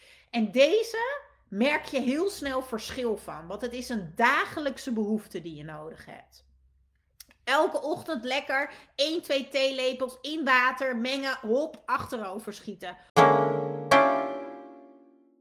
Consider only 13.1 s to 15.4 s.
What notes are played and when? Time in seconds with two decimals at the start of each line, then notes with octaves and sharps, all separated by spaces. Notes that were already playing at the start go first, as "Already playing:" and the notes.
13.16 D3 G#3 A#3 C#4 E4
13.91 C#4 D4 E4 F4 G4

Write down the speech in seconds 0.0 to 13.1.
En deze merk je heel snel verschil van, want het is een dagelijkse behoefte die je nodig hebt. Elke ochtend lekker 1, 2 theelepels in water mengen, hop, achterover schieten.